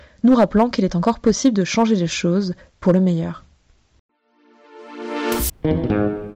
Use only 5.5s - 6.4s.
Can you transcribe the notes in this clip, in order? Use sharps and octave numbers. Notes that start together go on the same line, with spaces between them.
D#3
F2
E3
B2
G#2